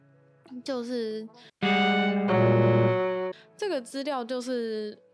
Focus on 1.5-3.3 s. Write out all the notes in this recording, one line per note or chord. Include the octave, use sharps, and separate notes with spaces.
G3 G#3 F#5
A#2 F#3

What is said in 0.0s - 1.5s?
就是